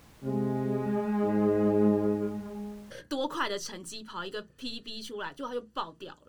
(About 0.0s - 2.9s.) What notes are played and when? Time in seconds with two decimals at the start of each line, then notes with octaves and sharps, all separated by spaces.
0.23 C3 G#3
1.23 G#2